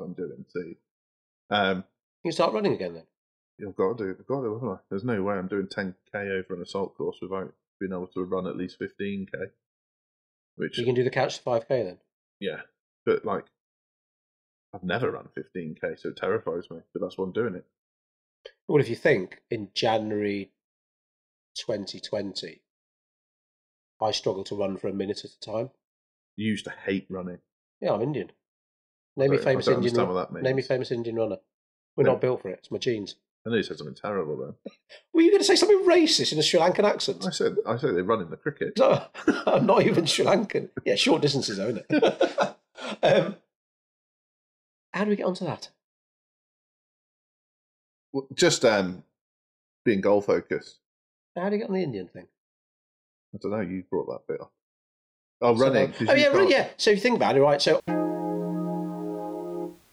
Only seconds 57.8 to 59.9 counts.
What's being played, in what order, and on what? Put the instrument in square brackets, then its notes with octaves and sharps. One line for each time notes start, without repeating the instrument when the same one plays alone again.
[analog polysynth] F3 D#4 G#4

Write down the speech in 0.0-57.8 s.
I'm doing too. Um, You can start running again then. You've got to do. I've got to, haven't I? There's no way I'm doing 10k over an assault course without being able to run at least 15k. Which, You can do the couch to five k then. Yeah, but like, I've never run 15k, so it terrifies me. But that's why I'm doing it. Well, if you think in January 2020, I struggled to run for a minute at a time. You used to hate running. Yeah, I'm Indian. Name me famous Indian. understand run- what that means. Name me famous Indian runner. We're No. not built for it. It's my genes. I know you said something terrible then. Were you going to say something racist in a Sri Lankan accent? I said, I said they run in the cricket. No, I'm not even Sri Lankan. Yeah, short distances, though, isn't it? um, how do we get onto that? Well, Just um, being goal focused. How do you get on the Indian thing? I don't know. You brought that bit up. Oh, So, running. um, 'cause oh yeah, run, yeah. So if you think about it, right? So